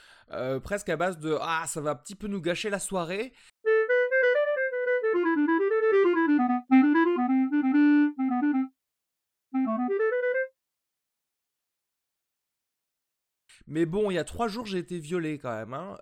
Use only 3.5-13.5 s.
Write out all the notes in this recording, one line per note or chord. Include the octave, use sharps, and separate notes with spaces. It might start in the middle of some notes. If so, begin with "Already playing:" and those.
A4
B4
C5
B4
D5
D5
C5
B4
B4
A4
F4
E4
D4
E4
G4
A4
A4
G4
F4
E4
D4
B3
B3
C4
D4
E4
F4
B3
C4
D4
C4
D4
C4
B3
D4
C4
C4
A3
B3
G4
A4
B4
B4
C5